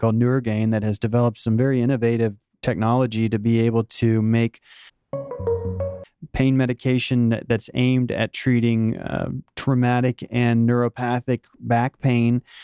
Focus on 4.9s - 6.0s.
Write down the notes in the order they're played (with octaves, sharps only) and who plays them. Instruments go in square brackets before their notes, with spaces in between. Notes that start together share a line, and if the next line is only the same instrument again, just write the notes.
[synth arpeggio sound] C#3 C#5
B4
F#2
A#4
F#2
C#5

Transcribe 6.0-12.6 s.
pain medication that's aimed at treating uh, traumatic and neuropathic back pain